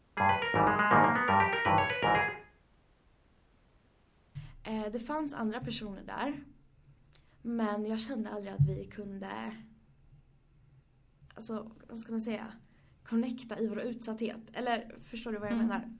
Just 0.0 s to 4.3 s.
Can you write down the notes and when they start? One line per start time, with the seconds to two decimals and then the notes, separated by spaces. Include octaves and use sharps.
0.17 G2 G3 G#4
0.29 B4
0.42 A#4
0.54 G#1 G#2 E3 G3
0.67 G#3
0.79 G#3
0.91 A#1 G#2 D#3 G3 A#3
1.04 A#3
1.15 B3
1.28 G2 G3 A#4
1.40 G4
1.53 A#4
1.65 G#1 G2 E3 B4
1.78 C#5
1.90 B4
2.03 G#1 G#2 E3 A#4
2.15 G#4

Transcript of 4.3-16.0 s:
Eh, det fanns andra personer där. Men jag kände aldrig att vi kunde... Alltså, vad ska man säga? Connecta i vår utsatthet. Eller förstår du vad jag mm. menar?